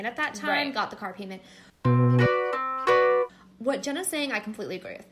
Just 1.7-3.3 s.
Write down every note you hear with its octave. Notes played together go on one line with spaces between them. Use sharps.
B2 C4
F#4 B4 D5
C4
F#4 B4 D5